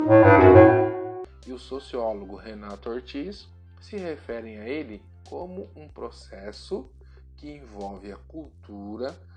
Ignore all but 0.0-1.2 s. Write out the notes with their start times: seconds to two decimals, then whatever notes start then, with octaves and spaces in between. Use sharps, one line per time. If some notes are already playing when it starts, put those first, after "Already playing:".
Already playing: D#4
0.09 A2
0.24 G2
0.38 F#2 F#4
0.53 A2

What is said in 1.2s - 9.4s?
e o sociólogo Renato Ortiz se referem a ele como um processo que envolve a cultura